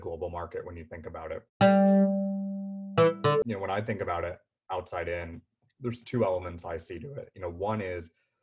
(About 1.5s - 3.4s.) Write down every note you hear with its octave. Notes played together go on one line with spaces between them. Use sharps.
G3
E3
D3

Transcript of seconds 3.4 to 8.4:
You know, when I think about it outside in, there's two elements I see to it. You know, one is